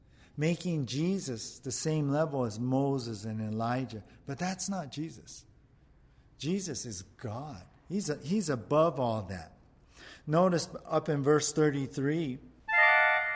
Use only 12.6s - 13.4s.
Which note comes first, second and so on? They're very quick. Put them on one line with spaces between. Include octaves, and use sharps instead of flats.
A5 F5 D#5 D6 F#5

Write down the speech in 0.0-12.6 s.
making Jesus the same level as Moses and Elijah. But that's not Jesus. Jesus is God, He's, a, he's above all that. Notice up in verse 33,